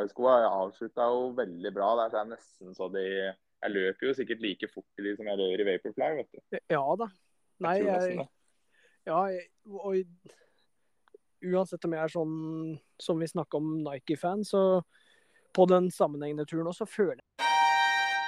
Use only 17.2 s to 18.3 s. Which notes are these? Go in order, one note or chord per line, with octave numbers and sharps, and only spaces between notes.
G5 A#5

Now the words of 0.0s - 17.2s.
i skoa. Jeg avslutta jo veldig bra der, så jeg nesten så de Jeg løper jo sikkert like fort i de som jeg løper i Vaporfly, vet du. Ja da. Nei, jeg, jeg. Ja, jeg- og uansett om jeg er sånn som vi snakker om Nike-fan, så på den sammenhengende turen også, så føler